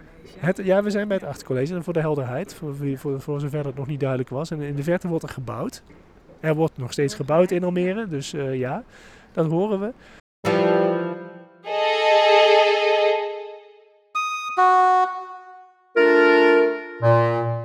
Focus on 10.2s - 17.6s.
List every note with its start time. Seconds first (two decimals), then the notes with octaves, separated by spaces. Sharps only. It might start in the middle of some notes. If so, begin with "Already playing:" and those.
10.45 E3 F3 G3
11.68 G#4 A4 D#5
14.15 D#6
14.58 F#4
15.97 A3 D4 F4 A#4
17.03 A#2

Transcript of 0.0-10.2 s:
Het ja, we zijn bij het Artecollege. En voor de helderheid, voor, voor, voor zover het nog niet duidelijk was. En in de verte wordt er gebouwd. Er wordt nog steeds gebouwd in Almere, dus uh, ja, dat horen we.